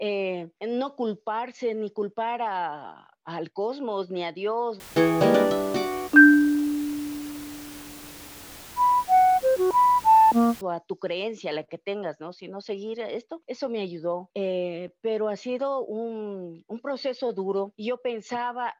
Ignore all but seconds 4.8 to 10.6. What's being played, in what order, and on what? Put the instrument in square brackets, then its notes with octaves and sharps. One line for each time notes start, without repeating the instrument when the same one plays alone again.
[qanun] E3 G#4 G5 C#6
G3 G#3 A#3 A#4
D4 B4 D5
E5
F#4 F#5 D6
[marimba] D4 G6
[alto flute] B5
F#5
C5
F#4
B5
A5
A#3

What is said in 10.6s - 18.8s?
o a tu creencia, la que tengas, ¿no? Sino seguir esto, eso me ayudó. Eh, pero ha sido un, un, proceso duro. Yo pensaba,